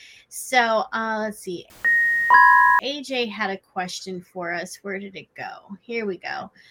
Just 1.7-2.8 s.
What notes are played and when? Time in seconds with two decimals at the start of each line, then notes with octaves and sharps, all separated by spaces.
1.85 A#6
2.30 B5 C6 G#6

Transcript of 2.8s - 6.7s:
AJ had a question for us. Where did it go? Here we go.